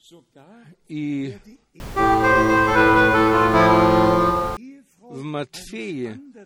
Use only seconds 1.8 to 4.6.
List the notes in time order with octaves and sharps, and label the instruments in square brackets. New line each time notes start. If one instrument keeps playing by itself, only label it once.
[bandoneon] A2 G4
C5
A2
C5
A4
A2 B4
B4
A2 A4
F4
F3 E4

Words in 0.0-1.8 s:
И